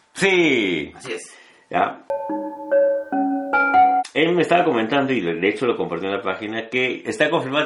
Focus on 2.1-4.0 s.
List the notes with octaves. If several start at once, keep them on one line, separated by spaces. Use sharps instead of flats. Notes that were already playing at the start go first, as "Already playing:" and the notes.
Already playing: C#5 A5
D#4
C#5
C#4
B4 G#5
F#5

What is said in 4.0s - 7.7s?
Él me estaba comentando, y de hecho lo compartió en la página, que está confirmada